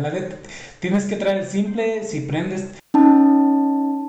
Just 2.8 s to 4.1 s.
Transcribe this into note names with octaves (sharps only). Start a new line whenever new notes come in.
C#4 D#4 A5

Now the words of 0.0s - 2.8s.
La neta tienes que traer el simple, si prendes